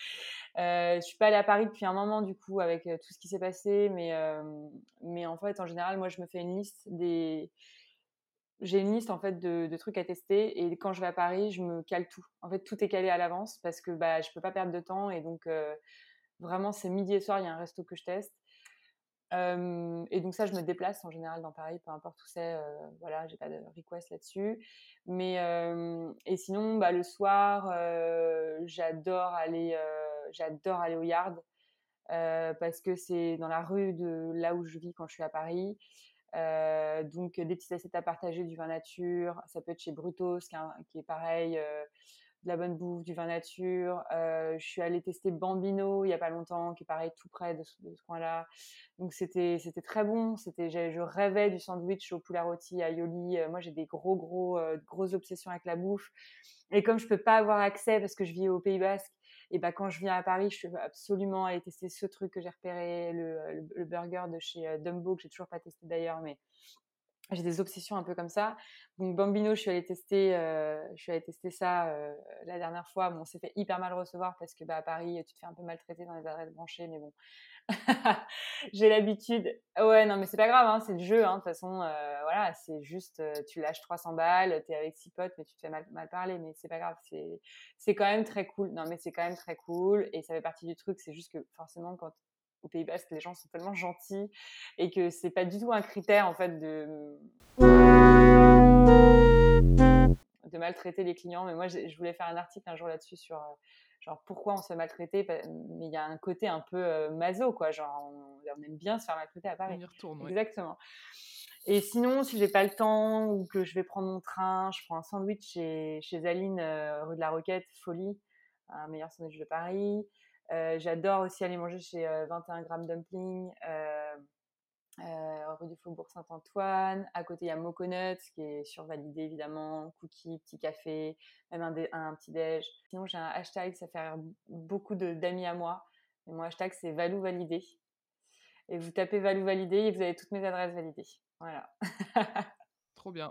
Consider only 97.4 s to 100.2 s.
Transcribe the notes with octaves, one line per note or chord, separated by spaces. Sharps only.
F1 B3 F#4
A#4
C4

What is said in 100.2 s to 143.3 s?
de maltraiter les clients. Mais moi, je voulais faire un article un jour là-dessus sur euh, genre pourquoi on se fait maltraiter. Mais il y a un côté un peu euh, maso, quoi. Genre on, on, aime bien se faire maltraiter à Paris. On y retourne. Ouais. Exactement. Et sinon, si j'ai pas le temps ou que je vais prendre mon train, je prends un sandwich chez, chez Aline, euh, rue de la Roquette, Folie, un meilleur sandwich de Paris. Euh, J'adore aussi aller manger chez 21 grammes dumpling. Euh, rue du Faubourg Saint-Antoine. À côté, il y a Moconuts qui est survalidé évidemment, cookies, petit café, même un, un petit déj. Sinon, j'ai un hashtag, ça fait beaucoup d'amis à moi. Et mon hashtag, c'est Valou validé. Et vous tapez Valou validé et vous avez toutes mes adresses validées. Voilà. Trop bien.